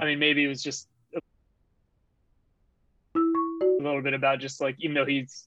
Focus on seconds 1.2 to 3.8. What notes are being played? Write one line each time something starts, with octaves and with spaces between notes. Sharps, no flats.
E4 E6
C#6
F#4 D5